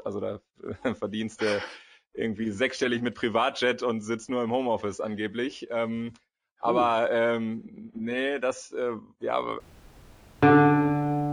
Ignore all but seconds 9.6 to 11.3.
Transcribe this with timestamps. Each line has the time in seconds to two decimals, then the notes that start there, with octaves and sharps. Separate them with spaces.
10.42 D3